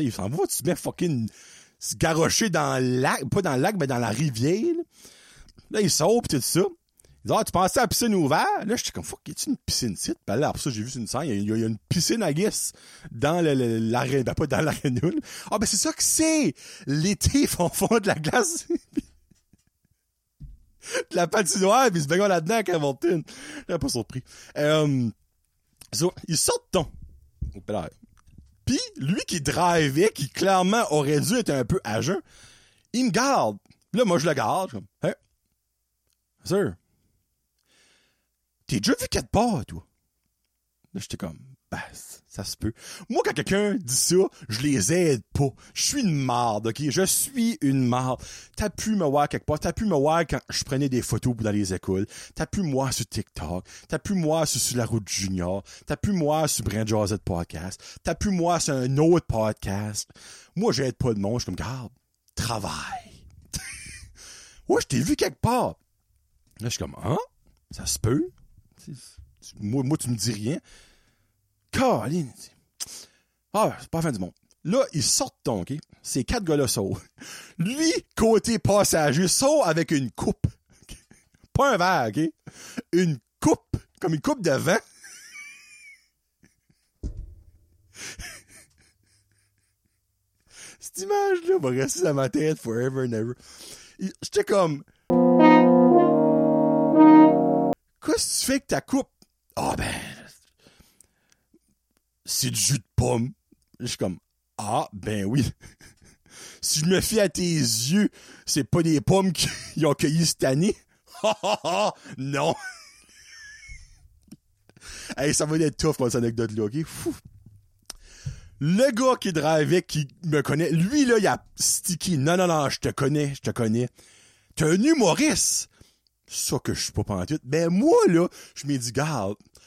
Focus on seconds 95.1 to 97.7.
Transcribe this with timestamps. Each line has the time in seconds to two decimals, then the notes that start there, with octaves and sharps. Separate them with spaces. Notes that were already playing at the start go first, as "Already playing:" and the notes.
Already playing: F3 B3
95.40 D#4
95.91 D#3 A#3 C#4 F4
96.94 D#3 F#3 A#3 C#4 D#4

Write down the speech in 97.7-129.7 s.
qu'est-ce que tu fais que ta coupe? Ah ben, c'est du jus de pomme. Je suis comme, ah, ben oui. si je me fie à tes yeux, c'est pas des pommes qu'ils ont cueillies cette année. non. hey, ça va être tough, moi, cette anecdote-là, ok? Le gars qui drivait, qui me connaît, lui, là, il a sticky. Non, non, non, je te connais, je te connais. T'es un humoriste. Ça que je suis pas pantoute. Ben, moi, là, je m'ai dit, garde,